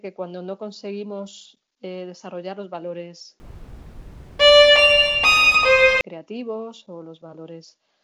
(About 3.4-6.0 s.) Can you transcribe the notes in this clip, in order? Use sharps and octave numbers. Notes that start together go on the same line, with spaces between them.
D5
F7
D#6
C5